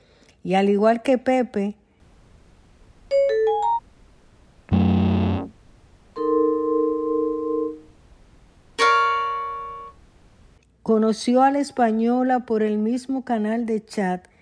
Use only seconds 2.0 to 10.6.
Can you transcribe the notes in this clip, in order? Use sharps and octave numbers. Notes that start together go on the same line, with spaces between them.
C#5
A4
G#5
A#5
F#2 F#3 A3
D#4 A4 A#4 C6
A#4 C#5 D5 F5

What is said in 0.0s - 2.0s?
Y al igual que Pepe,